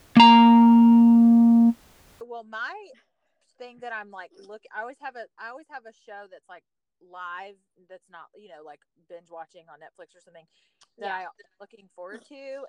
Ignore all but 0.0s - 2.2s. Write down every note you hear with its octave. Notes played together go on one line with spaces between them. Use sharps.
A#3 A#5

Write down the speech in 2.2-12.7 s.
Well, my thing that I'm like, look, I always have a, I always have a show that's like live that's not, you know, like binge watching on Netflix or something that Yeah. I'm looking forward to.